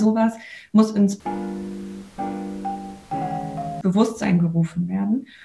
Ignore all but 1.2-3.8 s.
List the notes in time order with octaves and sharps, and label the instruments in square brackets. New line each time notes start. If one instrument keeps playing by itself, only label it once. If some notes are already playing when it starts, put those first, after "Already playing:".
[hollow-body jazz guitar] G3 B3 D4 F4 A#4 [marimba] G#5
[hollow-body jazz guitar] G3 B3 D4 F4 A#4 [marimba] G5
[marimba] G5
[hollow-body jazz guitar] D#2 C#3 E3 G#3 C#4 [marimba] G5
[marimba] F#5
G5
F5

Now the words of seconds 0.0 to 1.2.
sowas muss ins